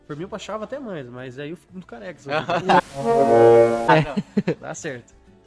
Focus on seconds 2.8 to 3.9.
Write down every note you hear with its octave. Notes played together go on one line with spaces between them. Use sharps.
C#3
A#3
C#3
A#2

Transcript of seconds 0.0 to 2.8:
Por mim eu passava até mais, mas aí eu fico muito careca.